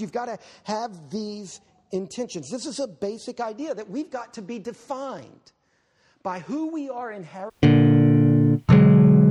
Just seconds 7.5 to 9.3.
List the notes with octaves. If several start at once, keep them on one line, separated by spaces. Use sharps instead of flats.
A#2 D3
B2 D3 F#3 G#3